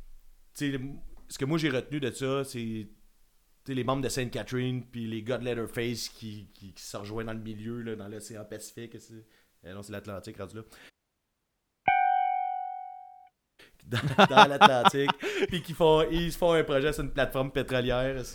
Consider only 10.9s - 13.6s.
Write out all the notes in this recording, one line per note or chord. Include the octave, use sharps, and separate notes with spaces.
F#5 G5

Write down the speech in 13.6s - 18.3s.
Dans, dans l'Atlantique. puis qui font, ils se font un projet sur une plateforme pétrolière.